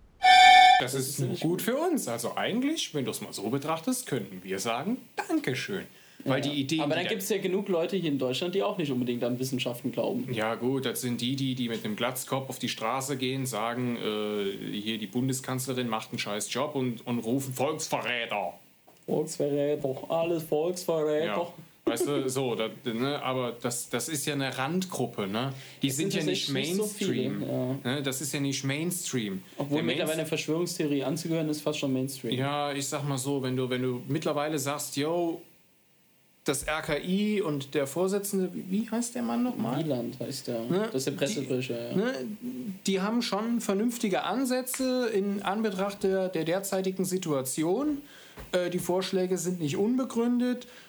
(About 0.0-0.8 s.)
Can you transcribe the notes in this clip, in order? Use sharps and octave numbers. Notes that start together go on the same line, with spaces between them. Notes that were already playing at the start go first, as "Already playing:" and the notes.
F#5 G5 A6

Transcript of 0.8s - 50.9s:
Das, Das ist, ist gut für uns. Also eigentlich, wenn du es mal so betrachtest, könnten wir sagen, Dankeschön. Weil die Ideen, Aber dann da- gibt es ja genug Leute hier in Deutschland, die auch nicht unbedingt an Wissenschaften glauben. Ja gut, das sind die, die, die mit einem Glatzkopf auf die Straße gehen, sagen, äh, hier die Bundeskanzlerin macht einen scheiß Job und, und rufen Volksverräter. Volksverräter, alles Volksverräter. Ja. Weißt du, so, das, ne, aber das, das ist ja eine Randgruppe, ne? Die sind, sind ja nicht tatsächlich nicht so viele, Mainstream. ne? Das ist ja nicht Mainstream. Obwohl Der mittlerweile Mainstream- eine Verschwörungstheorie anzugehören, ist fast schon Mainstream. Ja, ich sag mal so, wenn du, wenn du mittlerweile sagst, yo, das RKI und der Vorsitzende, wie heißt der Mann nochmal? Wieland heißt der. Ne? Das ist der Pressesprecher, ja. Ne, die haben schon vernünftige Ansätze in Anbetracht der, der derzeitigen Situation. Äh, die Vorschläge sind nicht unbegründet.